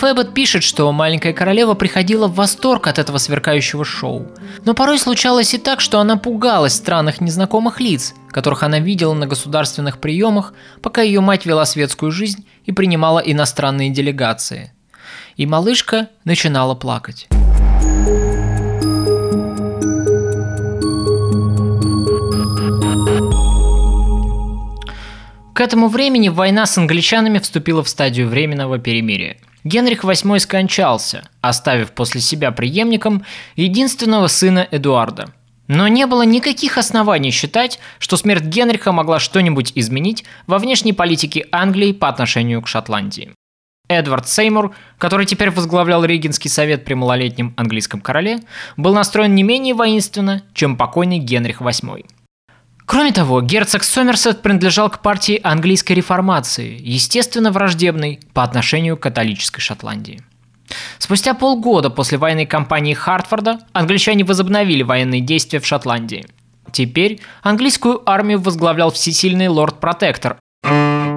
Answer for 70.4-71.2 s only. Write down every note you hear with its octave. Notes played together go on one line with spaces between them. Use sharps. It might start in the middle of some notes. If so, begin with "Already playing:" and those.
D3